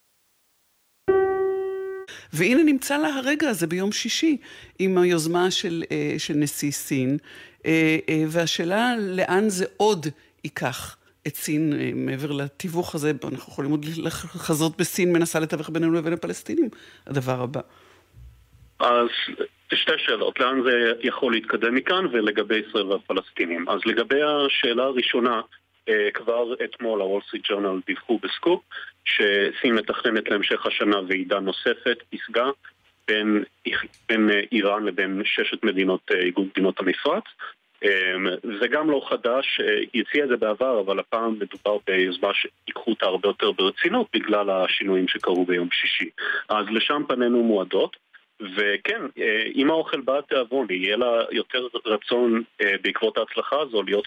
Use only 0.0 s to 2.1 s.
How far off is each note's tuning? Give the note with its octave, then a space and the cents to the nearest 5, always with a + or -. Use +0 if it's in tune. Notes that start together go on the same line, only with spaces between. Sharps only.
G4 -40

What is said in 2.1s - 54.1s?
והנה נמצא לה הרגע הזה ביום שישי, עם היוזמה של, אה, של נשיא סין, והשאלה לאן זה עוד ייקח. את סין מעבר לתיווך הזה, אנחנו יכולים עוד לחזות בסין מנסה לתווך בינינו לבין הפלסטינים, הדבר הבא. אז שתי שאלות, לאן זה יכול להתקדם מכאן ולגבי ישראל והפלסטינים. אז לגבי השאלה הראשונה, אה, כבר אתמול הוול סטריט ג'ורנל דיווחו בסקופ שסין מתכננת להמשך השנה ועידה נוספת, פסגה בין, בין אה, איראן לבין ששת מדינות, אה, איגוד מדינות המפרץ זה גם לא חדש, היא הציעה את זה בעבר, אבל הפעם מדובר ביוזמה שיקחו אותה הרבה יותר ברצינות בגלל השינויים שקרו ביום שישי. אז לשם פנינו מועדות. וכן, אה, עם האוכל בא תיאבון, יהיה לה יותר רצון אה, בעקבות ההצלחה הזו להיות